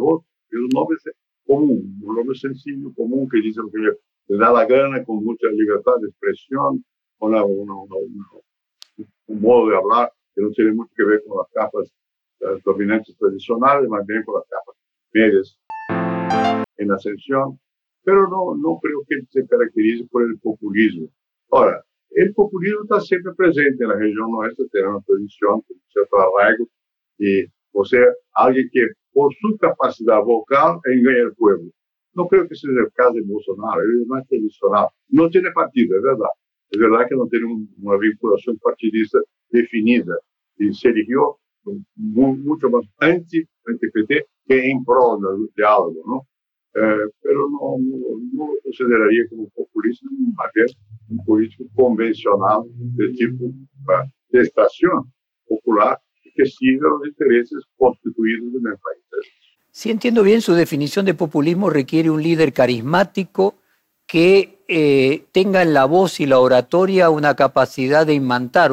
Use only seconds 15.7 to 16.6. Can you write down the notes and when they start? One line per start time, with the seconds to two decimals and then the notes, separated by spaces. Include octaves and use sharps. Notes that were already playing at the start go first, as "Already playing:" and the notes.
Already playing: A5
15.89 A2 F3 C4
16.30 A2 A3 C4 G5
16.44 F5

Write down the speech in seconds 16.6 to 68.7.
en ascensión, pero no, no creo que se caracterice por el populismo. Ahora, el populismo está siempre presente en la región nuestra, tiene una tradición, con cierto arraigo, y, o sea, alguien que por su capacidad vocal engaña al pueblo. No creo que sea el caso de Bolsonaro, él es más tradicional. No tiene partido, es verdad. Es verdad que no tiene una vinculación partidista definida y se eligió mucho más anti-PT que en pro del diálogo, ¿no? Eh, pero no, no, no, lo como populista, más un político convencional de tipo de estación popular, que siga los intereses constituidos en el país. Si entiendo bien, su definición de populismo requiere un líder carismático que eh, tenga en la voz y la oratoria una capacidad de imantar,